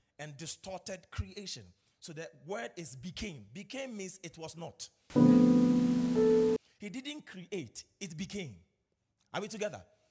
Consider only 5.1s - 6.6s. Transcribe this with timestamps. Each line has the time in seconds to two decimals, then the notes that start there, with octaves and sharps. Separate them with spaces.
5.15 D3 F3 A3 B3 C4 B4
6.15 A4